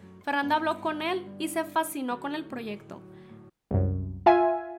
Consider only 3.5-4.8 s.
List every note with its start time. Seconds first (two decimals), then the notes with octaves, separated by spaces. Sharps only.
3.71 C2 F#2
4.26 F4 E5 G#5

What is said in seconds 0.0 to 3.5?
Fernanda habló con él y se fascinó con el proyecto.